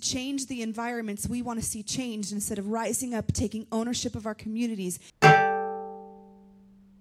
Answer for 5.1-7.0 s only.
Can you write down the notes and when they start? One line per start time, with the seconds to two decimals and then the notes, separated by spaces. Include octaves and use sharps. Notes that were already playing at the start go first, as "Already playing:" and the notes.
5.22 G3 G4 A4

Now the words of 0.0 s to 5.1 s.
change the environments we want to see changed instead of rising up, taking ownership of our communities,